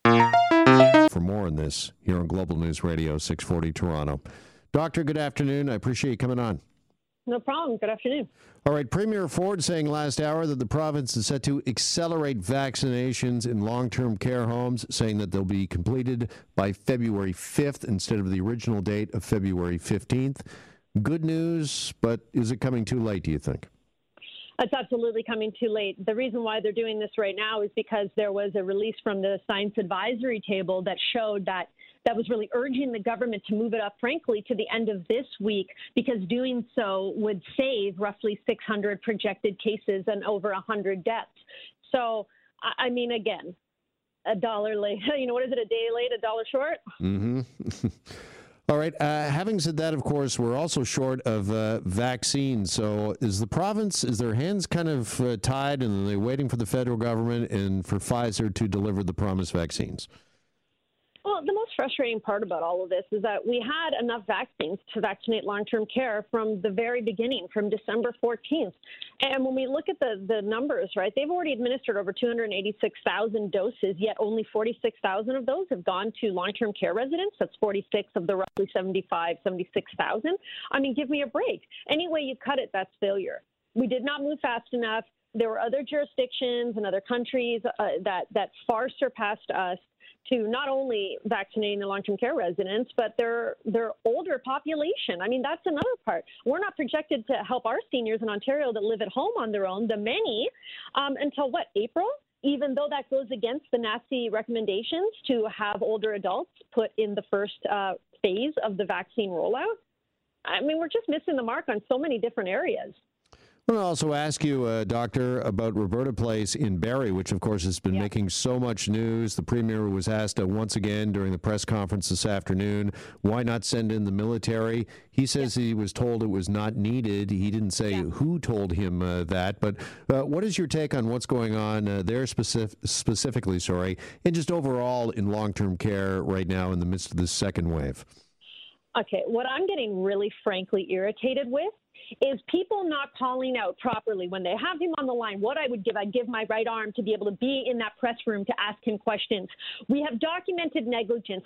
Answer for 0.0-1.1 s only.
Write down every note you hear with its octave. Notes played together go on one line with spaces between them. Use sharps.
A#2
A#5
F5
E4
C3
E5
D#4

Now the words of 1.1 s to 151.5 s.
for more on this here on Global News Radio 640 Toronto. Doctor, good afternoon. I appreciate you coming on. No problem. Good afternoon. All right. Premier Ford saying last hour that the province is set to accelerate vaccinations in long term care homes, saying that they'll be completed by February 5th instead of the original date of February 15th. Good news, but is it coming too late, do you think? It's absolutely coming too late. The reason why they're doing this right now is because there was a release from the Science Advisory Table that showed that that was really urging the government to move it up, frankly, to the end of this week, because doing so would save roughly 600 projected cases and over 100 deaths. So, I mean, again, a dollar late, you know, what is it, a day late, a dollar short? Mm-hmm. All right. Uh, having said that, of course, we're also short of uh, vaccines. So, is the province is their hands kind of uh, tied, and are they waiting for the federal government and for Pfizer to deliver the promised vaccines? Well, the most frustrating part about all of this is that we had enough vaccines to vaccinate long term care from the very beginning, from December 14th. And when we look at the, the numbers, right, they've already administered over 286,000 doses, yet only 46,000 of those have gone to long term care residents. That's 46 of the roughly 75, 76,000. I mean, give me a break. Any way you cut it, that's failure. We did not move fast enough. There were other jurisdictions and other countries uh, that, that far surpassed us to not only vaccinating the long-term care residents, but their their older population. I mean, that's another part. We're not projected to help our seniors in Ontario that live at home on their own, the many, um, until what April. Even though that goes against the NACI recommendations to have older adults put in the first uh, phase of the vaccine rollout, I mean, we're just missing the mark on so many different areas. I want to also ask you, uh, Doctor, about Roberta Place in Barrie, which of course has been making so much news. The Premier was asked uh, once again during the press conference this afternoon, why not send in the military? He says he was told it was not needed. He didn't say yeah. who told him uh, that, but uh, what is your take on what's going on uh, there specific- specifically, sorry, and just overall in long-term care right now in the midst of this second wave? Okay, what I'm getting really frankly irritated with is people not calling out properly when they have him on the line. What I would give, I'd give my right arm to be able to be in that press room to ask him questions. We have documented negligence,